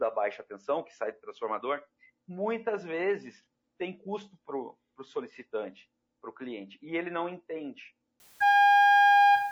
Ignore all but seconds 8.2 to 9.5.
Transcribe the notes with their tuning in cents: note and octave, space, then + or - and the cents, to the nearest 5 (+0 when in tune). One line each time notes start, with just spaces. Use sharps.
G#5 -40